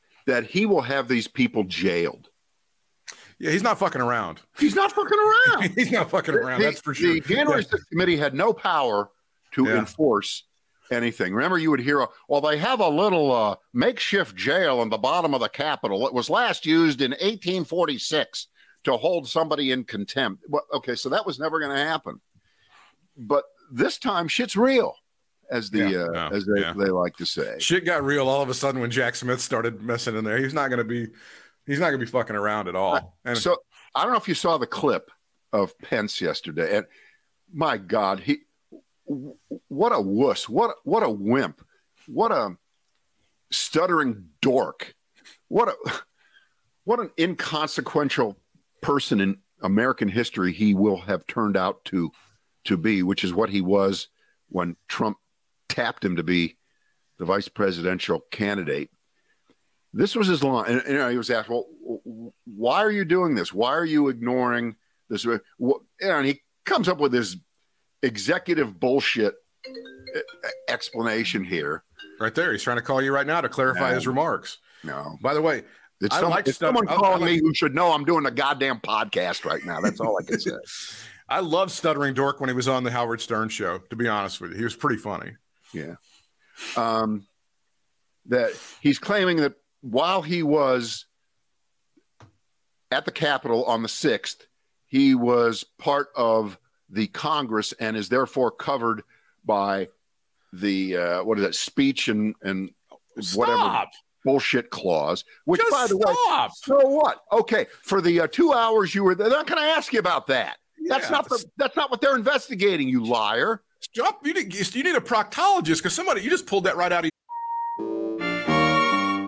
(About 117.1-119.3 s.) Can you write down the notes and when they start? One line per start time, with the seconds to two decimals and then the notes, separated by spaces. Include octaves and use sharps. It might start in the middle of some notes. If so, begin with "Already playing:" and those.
117.30 A#5
117.79 A2 G3
118.19 A#1 D4 F5
118.47 D#2 G3 A#3 A#4 C#5 C#6
118.91 G2